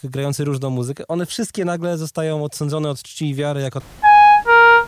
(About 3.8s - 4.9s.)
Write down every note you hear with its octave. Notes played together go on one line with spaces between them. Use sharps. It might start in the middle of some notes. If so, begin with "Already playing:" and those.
G#5
A#4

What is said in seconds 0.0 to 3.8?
grające różną muzykę. One wszystkie nagle zostają odsądzone od czci i wiary jako